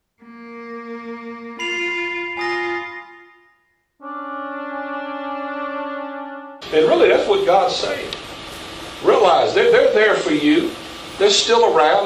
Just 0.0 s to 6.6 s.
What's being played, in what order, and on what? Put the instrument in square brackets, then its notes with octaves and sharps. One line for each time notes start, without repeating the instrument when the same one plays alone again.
[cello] A#3
[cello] F4 [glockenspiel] B5 C7 F7
[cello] F4 [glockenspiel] G#5 D#6 A#6
[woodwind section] C#4 D4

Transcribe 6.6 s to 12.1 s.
And really, that's what God's saying. Realize they're, they're there for you. They're still around.